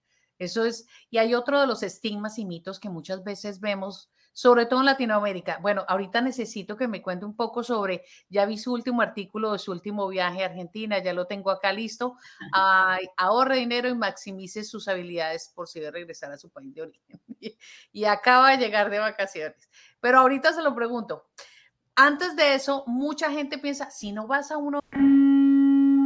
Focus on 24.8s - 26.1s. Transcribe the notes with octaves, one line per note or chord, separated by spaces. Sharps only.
C#4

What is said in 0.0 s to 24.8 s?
Eso es, y hay otro de los estigmas y mitos que muchas veces vemos, sobre todo en Latinoamérica. Bueno, ahorita necesito que me cuente un poco sobre, ya vi su último artículo de su último viaje a Argentina, ya lo tengo acá listo. ahorre dinero y maximice sus habilidades por si debe regresar a su país de origen. y acaba de llegar de vacaciones. Pero ahorita se lo pregunto. Antes de eso, mucha gente piensa, si no vas a una